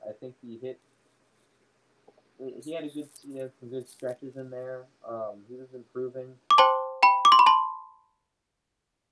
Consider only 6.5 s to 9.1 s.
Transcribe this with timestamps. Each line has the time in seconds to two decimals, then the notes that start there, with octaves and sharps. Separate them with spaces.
6.51 D6
6.58 C5 G5 A5 C6
7.03 G5 B5
7.25 D6
7.32 C6
7.39 B5
7.46 A5 C6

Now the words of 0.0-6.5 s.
I think he hit. He had a good, you know, some good stretches in there. Um, he was improving.